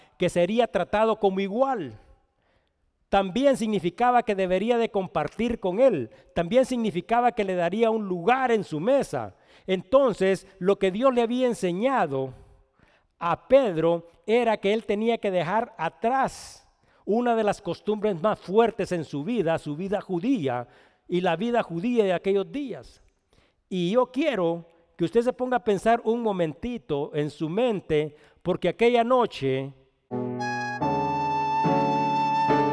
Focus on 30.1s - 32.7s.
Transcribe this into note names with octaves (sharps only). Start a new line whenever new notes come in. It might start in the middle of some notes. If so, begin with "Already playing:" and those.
Already playing: B2 G#3 B3 F#4
G#5
E2 D3 G#3 C#4 A5
D3 F#3 A3 C#4
C#3 G#3 D4 A4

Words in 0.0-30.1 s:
que sería tratado como igual. También significaba que debería de compartir con él. También significaba que le daría un lugar en su mesa. Entonces, lo que Dios le había enseñado a Pedro era que él tenía que dejar atrás una de las costumbres más fuertes en su vida, su vida judía y la vida judía de aquellos días. Y yo quiero que usted se ponga a pensar un momentito en su mente, porque aquella noche